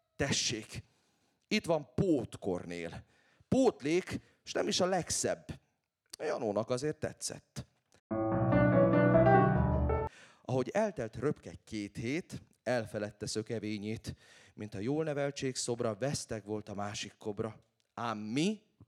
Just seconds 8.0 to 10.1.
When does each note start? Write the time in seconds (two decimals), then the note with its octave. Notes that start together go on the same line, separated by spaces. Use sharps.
8.11 A2
8.32 B1
8.52 B1 D4
8.72 E3 C#4
8.93 B1 D4
9.14 B1 E4
9.26 G4
9.34 D3 F#4
9.55 E1
9.75 E1
9.89 A4